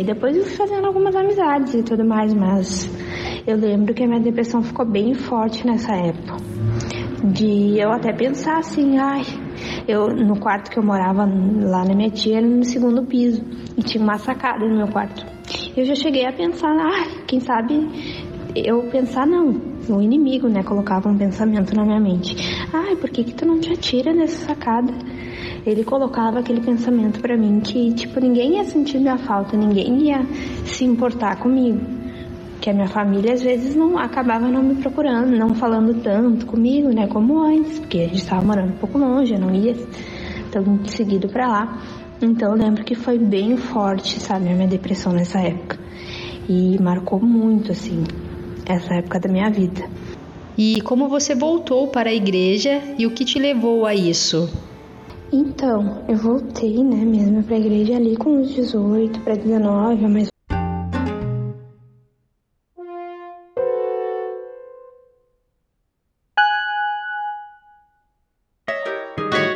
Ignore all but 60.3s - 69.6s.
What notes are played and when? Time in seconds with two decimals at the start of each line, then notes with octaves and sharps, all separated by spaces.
60.50 F2 D4 G4
60.93 A#3 C4 D4
61.06 G#3 G#4
61.21 B2
62.78 F4
63.57 F#4 A4 B4 C5
66.37 G#5 F#6
68.68 C#5 D#5 E5
68.85 E4 G4 A#4
69.18 D#3 G3 D#4 G#4
69.32 A2 F#4 C#5 D#5 B6